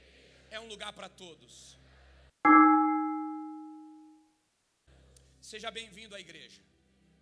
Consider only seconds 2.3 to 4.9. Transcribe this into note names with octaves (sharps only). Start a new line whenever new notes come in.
D#4 G#5 D6 E6 G#6 C7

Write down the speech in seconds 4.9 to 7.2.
Seja bem-vindo à igreja.